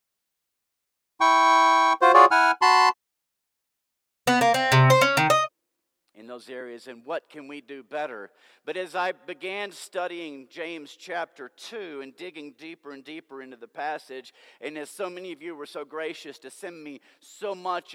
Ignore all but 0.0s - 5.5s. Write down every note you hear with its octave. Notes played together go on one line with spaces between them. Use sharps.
E4 G5 C#6
F4 F#4 C5
F4 F#4 G#4 C#5 D5
E4 F#5 G#5 F6
F#4 A5 B5 C6
B3
A#3
C4
C3
C5
C#4
D#3
D#5